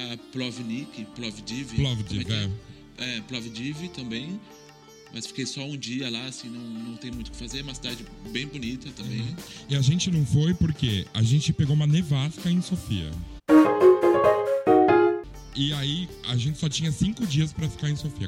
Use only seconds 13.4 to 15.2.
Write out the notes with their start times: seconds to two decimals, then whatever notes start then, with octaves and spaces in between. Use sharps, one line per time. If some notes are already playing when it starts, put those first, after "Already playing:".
13.49 D#4 A#4 C#5
13.65 G#4 C5
13.81 F#4 G#4 C5
14.02 F4 G#4 C5
14.14 C#5
14.24 G#4 C5 D#5
14.46 C#5
14.67 D#4 F#4 A#4
14.88 F4 G#4